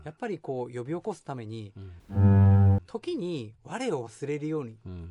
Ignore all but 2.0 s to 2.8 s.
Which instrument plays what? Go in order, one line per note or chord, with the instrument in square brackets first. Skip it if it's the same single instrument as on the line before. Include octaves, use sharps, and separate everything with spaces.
[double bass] G2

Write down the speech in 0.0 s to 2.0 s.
やっぱりこう呼び起こすために、うん。